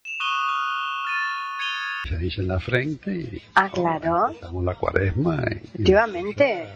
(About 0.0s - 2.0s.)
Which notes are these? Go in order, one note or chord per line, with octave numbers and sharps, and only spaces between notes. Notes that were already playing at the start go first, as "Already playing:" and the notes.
E7 F7
C#6 D#6 F#6 D#7 F7 G7
F6 F#6 F7 G7
F6 A6 D#7
D#6 G#6 C#7 D#7 F7 G7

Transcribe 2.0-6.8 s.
ceniza en la frente. Y, Ah, claro. Estamos en la cuaresma. y- Efectivamente.